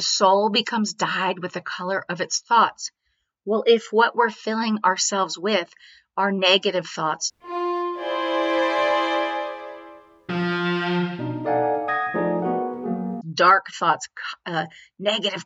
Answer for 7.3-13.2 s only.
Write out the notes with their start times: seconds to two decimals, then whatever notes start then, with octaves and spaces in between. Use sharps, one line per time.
7.45 F4
7.98 E4 G#4 C5 D5
10.30 F3
11.19 B2 D4 D#4
11.44 D#4 A4 D5 F5 F#5 G#5
11.88 F#5 D#6 G#6 A#6
12.14 F3 A3 D#4 G#4 D5
12.42 B3 F#4 A#4 F#5
12.84 F#3 A#3 G#4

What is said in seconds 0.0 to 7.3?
soul becomes dyed with the color of its thoughts. Well, if what we're filling ourselves with are negative thoughts,